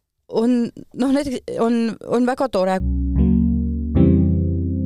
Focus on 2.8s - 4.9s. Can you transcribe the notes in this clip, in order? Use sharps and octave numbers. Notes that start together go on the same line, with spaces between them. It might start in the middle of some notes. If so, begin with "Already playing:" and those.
Already playing: C2 B2 F#3 C#4
D2 C#3 F#3 A#3
F2 C#3 E3 G3 C4